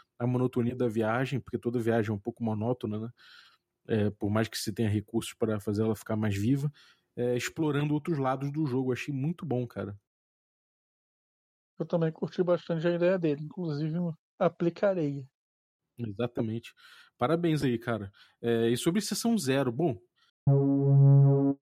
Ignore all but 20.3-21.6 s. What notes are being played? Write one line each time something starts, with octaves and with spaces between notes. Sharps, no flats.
C#3